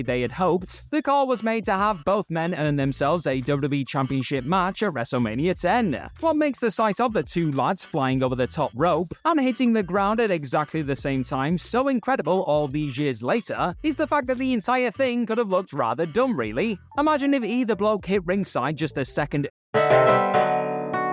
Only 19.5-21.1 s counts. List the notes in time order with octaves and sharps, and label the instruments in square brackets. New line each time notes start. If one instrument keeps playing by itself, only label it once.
[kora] D3 D#4 E5 F#5
C3 D#3 A4 C5
G3 B3 C5 E5
D3 F#3 B3 D#4
F#4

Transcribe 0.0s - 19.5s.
they had hoped. The call was made to have both men earn themselves a WWE Championship match at WrestleMania 10. What makes the sight of the two lads flying over the top rope and hitting the ground at exactly the same time so incredible all these years later is the fact that the entire thing could have looked rather dumb, really. Imagine if either bloke hit ringside just a second